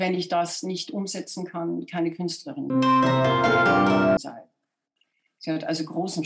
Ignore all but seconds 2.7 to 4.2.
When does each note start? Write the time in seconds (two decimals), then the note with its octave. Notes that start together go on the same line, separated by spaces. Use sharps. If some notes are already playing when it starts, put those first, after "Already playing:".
Already playing: C3 C4
2.82 C5
3.02 C3 C4 E5 A#5
3.24 A#2 A#3 F4
3.44 A#2 A#3 A4 C5 F5
3.66 G2 G3 G4
3.86 A#4 E5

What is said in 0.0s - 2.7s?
wenn ich das nicht umsetzen kann, keine Künstlerin